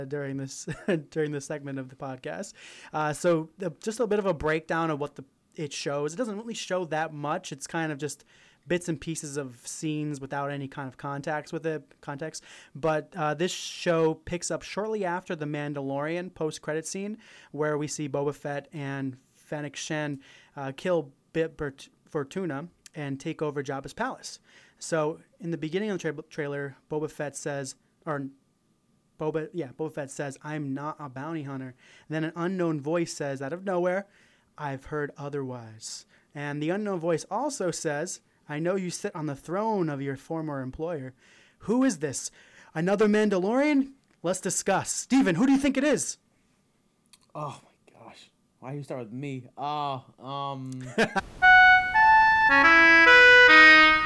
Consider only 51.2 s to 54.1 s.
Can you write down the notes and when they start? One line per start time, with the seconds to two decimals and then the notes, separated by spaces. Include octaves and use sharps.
51.43 F#5
51.95 A5
52.50 C#4
52.63 E4
53.07 B4
53.48 D#4